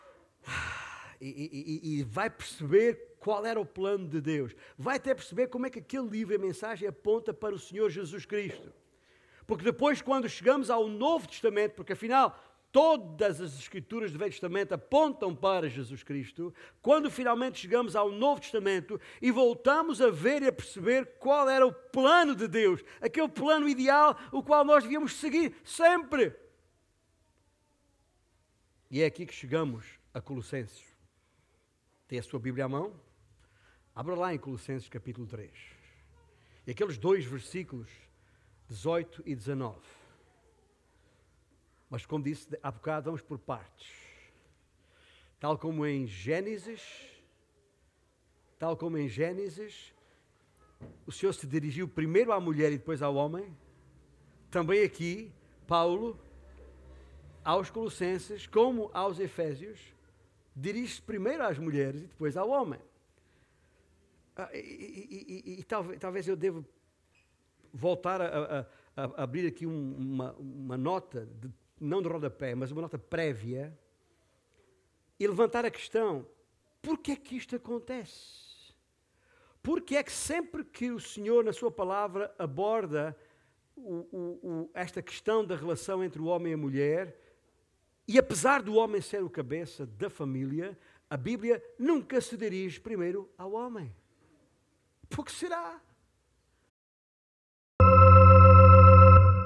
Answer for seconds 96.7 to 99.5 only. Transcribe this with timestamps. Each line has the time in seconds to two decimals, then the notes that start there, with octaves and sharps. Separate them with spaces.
97.80 F#2 C5 E6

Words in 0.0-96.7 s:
e, e, e, vai perceber qual era o plano de Deus. Vai até perceber como é que aquele livro, a mensagem, aponta para o Senhor Jesus Cristo. Porque depois, quando chegamos ao Novo Testamento, porque afinal todas as escrituras do Velho Testamento apontam para Jesus Cristo, quando finalmente chegamos ao Novo Testamento e voltamos a ver e a perceber qual era o plano de Deus, aquele plano ideal, o qual nós devíamos seguir sempre. E é aqui que chegamos a Colossenses. Tem a sua Bíblia à mão? Abra lá em Colossenses capítulo 3. E aqueles dois versículos, 18 e 19. Mas, como disse há bocado, vamos por partes. Tal como em Gênesis, tal como em Gênesis, o Senhor se dirigiu primeiro à mulher e depois ao homem. Também aqui, Paulo, aos Colossenses, como aos Efésios, dirige-se primeiro às mulheres e depois ao homem. Ah, e, e, e, e talvez, talvez, eu devo voltar a, a, a abrir aqui um, uma, uma, nota, de, não de rodapé, mas uma nota prévia, e levantar a questão: por que é que isto acontece? Porque é que sempre que o Senhor, na Sua palavra, aborda o, o, o, esta questão da relação entre o homem e a mulher, e apesar do homem ser o cabeça da família, a Bíblia nunca se dirige primeiro ao homem. Por que será?